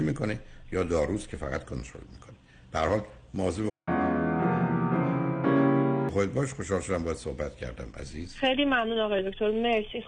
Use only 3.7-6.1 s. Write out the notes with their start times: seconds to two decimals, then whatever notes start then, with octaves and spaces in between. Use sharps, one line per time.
3.87 E2 E3 G#3 C#4 F4
4.39 E2 C3 F3 A#3
4.91 C#3 F3 C4 E4
5.44 C#3 G3 A#3 C#4 E4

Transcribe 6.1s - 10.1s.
خودت باش. خوشحال شدم باید صحبت کردم عزیز. خیلی ممنون آقای دکتر. مرسی.